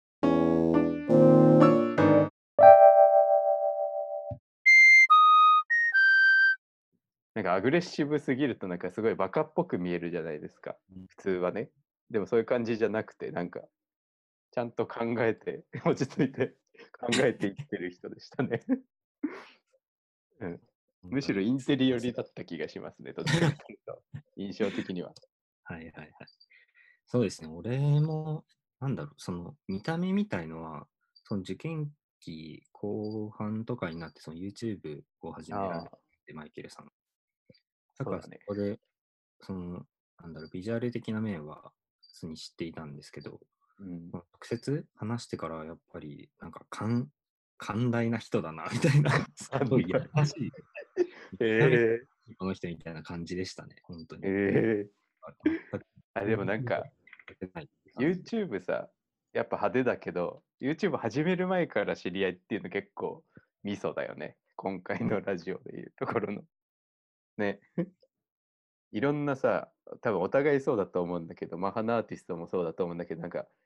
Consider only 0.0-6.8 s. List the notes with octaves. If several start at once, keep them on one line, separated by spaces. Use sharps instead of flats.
E2 C#4
D4
A#2 D#3 C4 C5
D4 C#5 E6
G#2 D3 D#3 B3 D5
D5 E5 G5
C7
D#6
A#6
G6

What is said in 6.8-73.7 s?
なんかアグレッシブすぎるとなんかすごいバカっぽく見えるじゃないですかうん。普通はね。でもそういう感じじゃなくて、なんか、ちゃんと考えて、落ち着いて考えていってる人でしたね。うん、むしろインテリ寄りだった気がしますね、どっちかというと。印象的には。はいはいはい。そうですね。俺も、なんだろう、その見た目みたいのは、その受験期後半とかになって、その YouTube を始められ て、マイケルさん。だからそこで、その、なんだろう、ビジュアル的な面は普通に知っていたんですけど、うん、直接話してからやっぱり、なんか、寛寛大な人だな、みたいな、 すごい優しい、えこの人みたいな感じでしたね、本当に。ー、えー、あでもなんか、はい、YouTube さ、やっぱ派手だけど、YouTube 始める前から知り合いっていうの結構 ミソだよね。今回のラジオでいうところの。ね。いろんなさ、多分お互いそうだと思うんだけど、マハナアーティストもそうだと思うんだけど、なんか